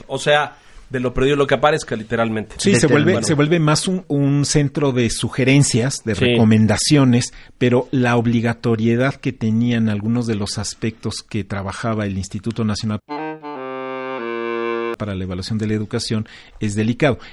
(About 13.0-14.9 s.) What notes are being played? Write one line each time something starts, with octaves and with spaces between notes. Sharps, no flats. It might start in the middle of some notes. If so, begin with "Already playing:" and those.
D3
D#3
D3
C3
A#2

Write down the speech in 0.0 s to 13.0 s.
O sea, de lo perdido lo que aparezca, literalmente. Sí, se vuelve, el- se vuelve más un, un centro de sugerencias, de Sí. recomendaciones, pero la obligatoriedad que tenían algunos de los aspectos que trabajaba el Instituto Nacional